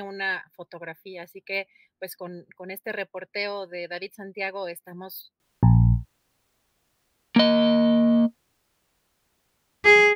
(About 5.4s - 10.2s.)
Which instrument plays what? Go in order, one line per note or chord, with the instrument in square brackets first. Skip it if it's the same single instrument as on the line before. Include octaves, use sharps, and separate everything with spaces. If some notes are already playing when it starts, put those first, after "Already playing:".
[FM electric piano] A#1
[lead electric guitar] A#3 D#5
[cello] G#4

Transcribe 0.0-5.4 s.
una fotografía. Así que, pues con, con este reporteo de David Santiago estamos